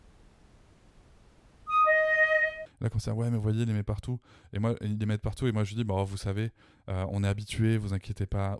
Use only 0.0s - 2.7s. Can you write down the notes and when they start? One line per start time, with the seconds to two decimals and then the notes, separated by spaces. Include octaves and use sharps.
1.69 D#6
1.86 D#5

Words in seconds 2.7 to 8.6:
Là, quand c'est ouais, mais voyez, ils les mettent partout. Et moi, ils les mettent partout. Et moi, je lui dis, bah, vous savez, on est habitué, vous inquiétez pas.